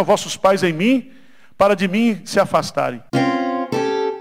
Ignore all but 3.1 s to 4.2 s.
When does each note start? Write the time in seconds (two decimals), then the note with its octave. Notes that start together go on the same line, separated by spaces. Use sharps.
3.13 C4 C#4 F4
3.72 C#4 G4 A4